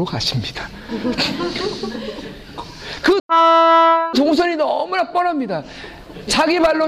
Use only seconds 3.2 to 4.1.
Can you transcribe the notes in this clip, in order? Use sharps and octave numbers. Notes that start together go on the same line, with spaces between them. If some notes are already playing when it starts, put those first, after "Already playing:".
E4